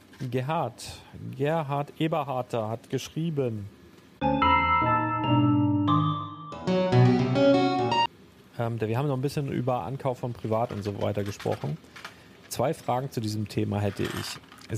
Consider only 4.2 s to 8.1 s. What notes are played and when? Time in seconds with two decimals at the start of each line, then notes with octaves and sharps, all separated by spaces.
4.21 D2 C#4 C5 G#5 A5
4.42 E2 A#5 B5 E6 C7
4.82 A#2 D#4 A5
5.24 G#2 B2 D4 A#5
5.88 D#3 C6 D6 D#6
6.52 E2
6.67 F#3
6.92 B2
7.05 G4
7.19 C3
7.35 C#4
7.54 F#4
7.79 A#2
7.92 A#5